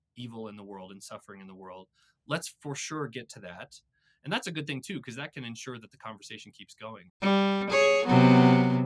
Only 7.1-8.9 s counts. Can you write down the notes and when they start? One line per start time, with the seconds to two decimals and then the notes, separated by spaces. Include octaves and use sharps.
7.21 G3
7.70 G#4 C#5
8.05 C3 F#3 B3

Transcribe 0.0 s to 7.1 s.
evil in the world and suffering in the world. Let's for sure get to that and that's a good thing too because that can ensure that the conversation keeps going